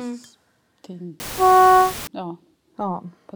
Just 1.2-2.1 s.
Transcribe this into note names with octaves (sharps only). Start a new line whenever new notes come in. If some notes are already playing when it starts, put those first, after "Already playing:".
F#4